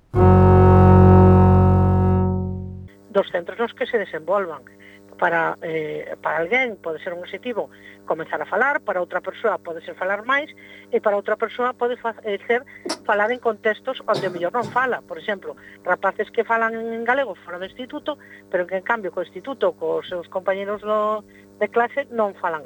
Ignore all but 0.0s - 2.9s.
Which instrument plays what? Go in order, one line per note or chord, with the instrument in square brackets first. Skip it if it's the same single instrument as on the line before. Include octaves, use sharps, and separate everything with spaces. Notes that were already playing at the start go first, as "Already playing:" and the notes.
[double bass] F#1 F#3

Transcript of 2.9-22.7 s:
dos centros nos que se desenvolvan para, eh, para alguén pode ser un objetivo comenzar a falar, para outra persoa pode ser falar máis, e para outra persoa pode eh, ser falar en contextos onde mellor non fala. Por exemplo, rapaces que falan en galego fora do instituto, pero que en cambio co instituto, cos seus compañeros do, de clase, non falan